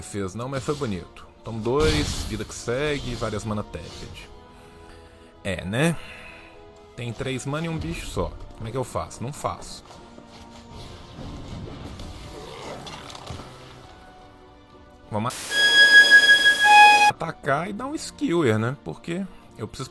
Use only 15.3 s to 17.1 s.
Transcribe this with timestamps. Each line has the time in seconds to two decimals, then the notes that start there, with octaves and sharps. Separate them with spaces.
15.53 G#6
16.66 G#5